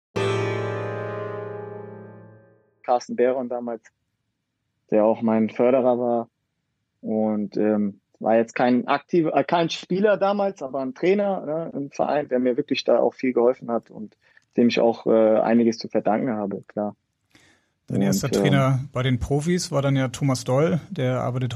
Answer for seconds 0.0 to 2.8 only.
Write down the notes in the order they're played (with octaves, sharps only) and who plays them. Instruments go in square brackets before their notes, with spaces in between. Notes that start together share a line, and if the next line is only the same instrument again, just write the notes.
[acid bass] A2 [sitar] F3 D4 [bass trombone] G#3 [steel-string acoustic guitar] G4 A4 B4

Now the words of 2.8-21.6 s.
Carsten Behron damals, der auch mein Förderer war. Und ähm, war jetzt kein aktiver, äh, kein Spieler damals, aber ein Trainer ne, im Verein, der mir wirklich da auch viel geholfen hat und dem ich auch äh, einiges zu verdanken habe, klar. Dein erster und, Trainer äh, bei den Profis war dann ja Thomas Doll, der arbeitet